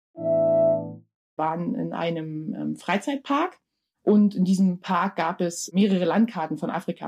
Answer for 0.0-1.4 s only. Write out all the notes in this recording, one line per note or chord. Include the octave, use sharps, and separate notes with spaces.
A2 E3 B3 D4 E4 E5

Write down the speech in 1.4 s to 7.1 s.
waren in einem ähm, Freizeitpark und in diesem Park gab es mehrere Landkarten von Afrika.